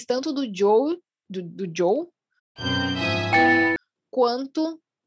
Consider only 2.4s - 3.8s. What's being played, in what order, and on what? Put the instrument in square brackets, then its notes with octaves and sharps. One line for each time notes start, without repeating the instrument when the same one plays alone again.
[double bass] F#2 B2 [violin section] C4 G6
[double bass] G#2 F3 [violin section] E5 G#5 D#6
[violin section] B3 [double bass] E4 [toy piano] G5 [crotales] A6 C#7